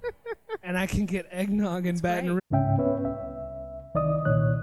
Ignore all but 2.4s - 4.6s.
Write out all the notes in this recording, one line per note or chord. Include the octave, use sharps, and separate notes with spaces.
C#2 G#2 C#3 C#4 E5 G5
B3 C#4 B4 C#5 E5
C2 E5
C2 D#3 D5 D#5 D#6
C2 A#2 D#3 C#5 F#6